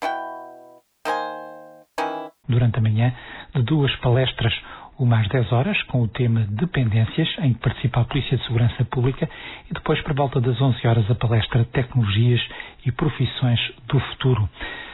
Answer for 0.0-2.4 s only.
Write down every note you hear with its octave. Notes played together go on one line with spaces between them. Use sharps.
B2 E4 F#4 G5
D#3 A#3 C5 G#5
D#3 E3 C#4 E4